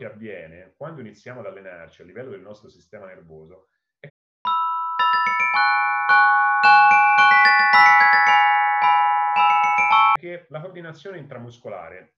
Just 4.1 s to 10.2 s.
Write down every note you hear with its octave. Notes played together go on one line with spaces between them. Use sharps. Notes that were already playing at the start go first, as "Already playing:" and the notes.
B5 E6
B5 E6 A6
A6
C#7
D7
G#5 C#6 F#6
G#5 C#6 F#6
G#5 C#6 F#6 E7
D7
G#5 C#6 F#6 D7
B6
A6
A6
G#5 B5 E6 B6
C#7
G#6
A6
G#5 B5 E6 C#7
G#5 B5 E6
G#5 B5 E6 E7
C#7
C#7
D7
A5 C#6 E6